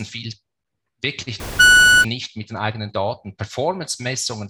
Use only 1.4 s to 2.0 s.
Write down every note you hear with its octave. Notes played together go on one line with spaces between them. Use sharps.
F#6